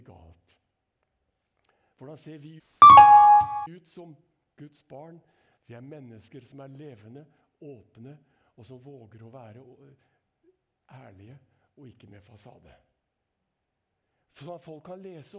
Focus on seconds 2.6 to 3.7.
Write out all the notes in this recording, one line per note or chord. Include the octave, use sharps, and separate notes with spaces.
D6
C#6
G#5